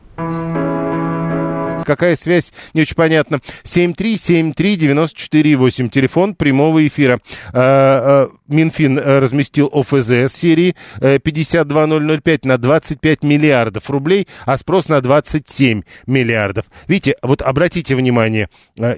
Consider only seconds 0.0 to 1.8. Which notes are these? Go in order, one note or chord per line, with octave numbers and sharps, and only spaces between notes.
E3
C#4 E4 G#4
E3
C#4 E4 G#4
E3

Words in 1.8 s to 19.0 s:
какая связь? Не очень понятно. 7373948. Телефон прямого эфира. Э, э, Минфин э, разместил ОФЗ серии 52005 на 25 миллиардов рублей, а спрос на 27 миллиардов. Видите, вот обратите внимание, э,